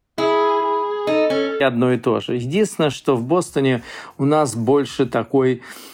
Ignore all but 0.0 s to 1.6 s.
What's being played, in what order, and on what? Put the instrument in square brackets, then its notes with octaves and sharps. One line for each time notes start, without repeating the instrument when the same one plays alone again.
[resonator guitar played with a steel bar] E4 [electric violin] G#4
[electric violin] G#4
[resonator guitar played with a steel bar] D#4 [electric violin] A4
[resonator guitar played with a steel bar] C#4